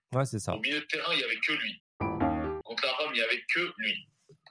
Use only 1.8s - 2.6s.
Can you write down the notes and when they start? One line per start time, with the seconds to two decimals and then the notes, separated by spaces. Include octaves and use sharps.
2.00 D#1 A1 B5 D7
2.20 D#2 C#4 D#4 F5
2.44 G4